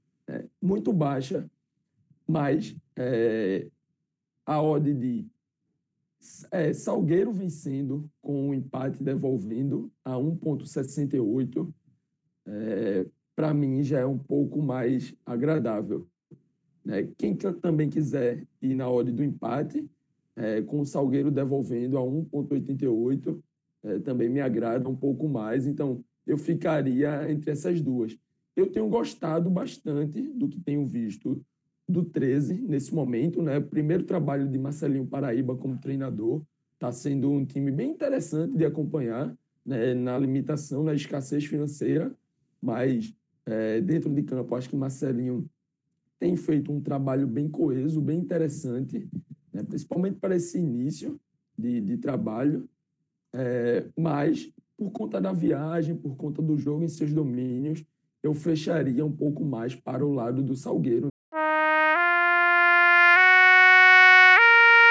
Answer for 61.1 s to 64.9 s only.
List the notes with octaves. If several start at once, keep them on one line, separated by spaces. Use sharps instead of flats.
D#4
F4
F#4
A#4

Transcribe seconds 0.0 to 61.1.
é, muito baixa, mas é, a odd de é, Salgueiro vencendo com o um empate devolvendo a 1,68 é, para mim já é um pouco mais agradável. Né? Quem também quiser ir na hora do empate, é, com o Salgueiro devolvendo a 1,88, é, também me agrada um pouco mais. Então, eu ficaria entre essas duas. Eu tenho gostado bastante do que tenho visto do 13 nesse momento. Né? Primeiro trabalho de Marcelinho Paraíba como treinador. Está sendo um time bem interessante de acompanhar né? na limitação, na escassez financeira mas é, dentro de campo, acho que Marcelinho tem feito um trabalho bem coeso, bem interessante, né? principalmente para esse início de, de trabalho. É, mas, por conta da viagem, por conta do jogo em seus domínios, eu fecharia um pouco mais para o lado do Salgueiro